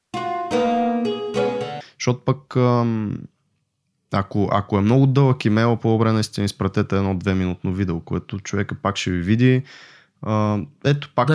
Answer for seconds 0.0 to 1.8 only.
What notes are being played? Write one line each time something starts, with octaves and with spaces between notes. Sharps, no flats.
F4 F#4
A#3 B3 D#4
G#4
G#3 B3 C#4
D3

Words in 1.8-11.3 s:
Защото пък ам, ако, ако е много дълъг имейл, по-добре наистина изпратете едно 2 минутно видео, което човека пак ще ви види. А, ето пак да,